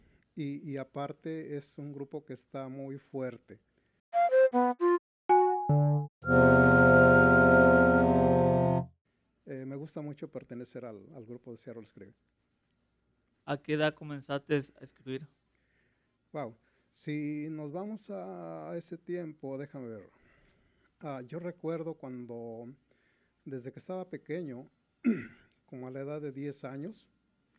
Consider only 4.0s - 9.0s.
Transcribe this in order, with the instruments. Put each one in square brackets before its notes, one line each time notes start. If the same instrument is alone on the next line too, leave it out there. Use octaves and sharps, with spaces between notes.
[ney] F5
C5
B3
F4
[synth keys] F#4 [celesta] G#5
[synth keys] D3
[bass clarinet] E2 [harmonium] C3 F3 [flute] F6